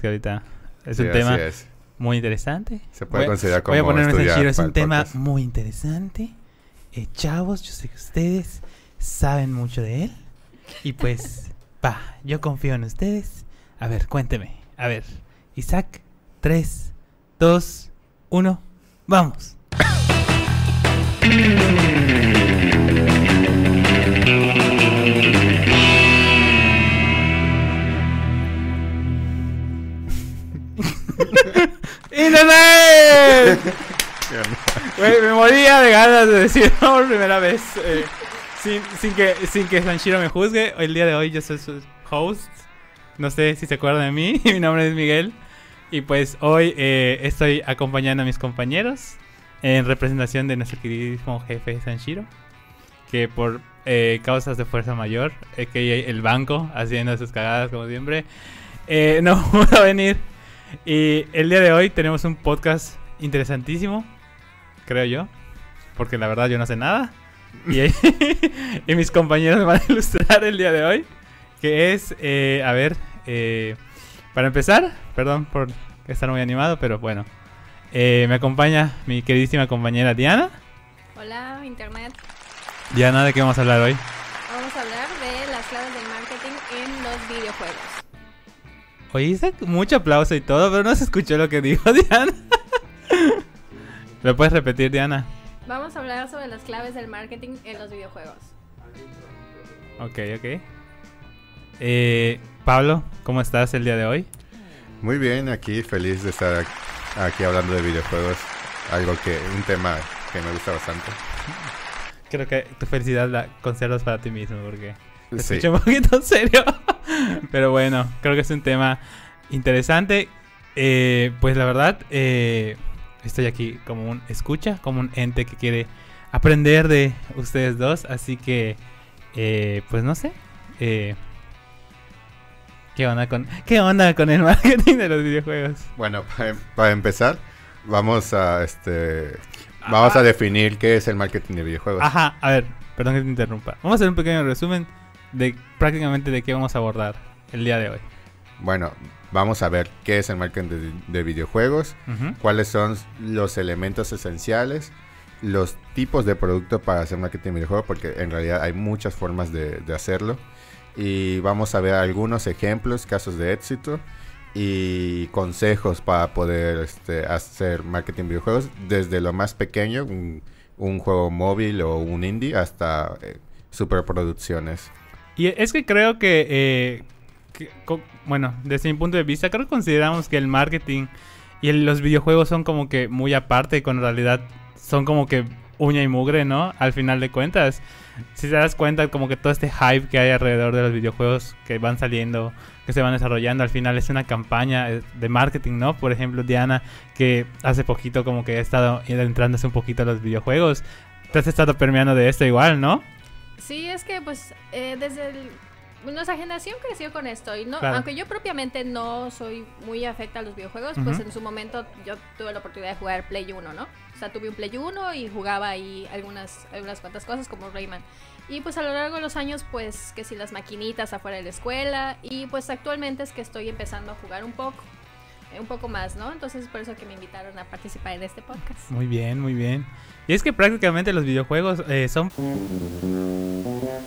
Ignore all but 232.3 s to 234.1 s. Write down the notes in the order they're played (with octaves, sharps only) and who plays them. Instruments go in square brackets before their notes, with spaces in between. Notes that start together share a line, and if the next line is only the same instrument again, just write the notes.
[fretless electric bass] C#3
G2
F#2
F2
F2
F#2
B2
C3